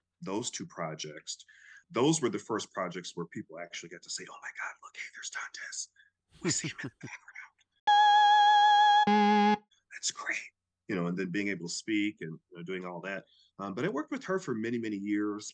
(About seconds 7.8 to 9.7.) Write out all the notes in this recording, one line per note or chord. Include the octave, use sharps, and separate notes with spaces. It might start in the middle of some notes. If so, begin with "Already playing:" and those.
G#5
G#3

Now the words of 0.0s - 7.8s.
those two projects, those were the first projects where people actually got to say, "Oh my God, look, hey, there's Dantes. We see him in the background.